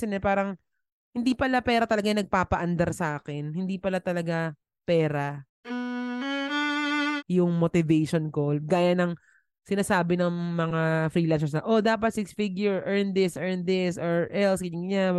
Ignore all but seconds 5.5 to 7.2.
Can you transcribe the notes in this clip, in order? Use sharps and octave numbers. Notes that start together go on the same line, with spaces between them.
B3
C#4
D4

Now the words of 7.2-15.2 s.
yung motivation ko. Gaya ng sinasabi ng mga freelancers na, oh, dapat six figure, earn this, earn this, or else, ganyan,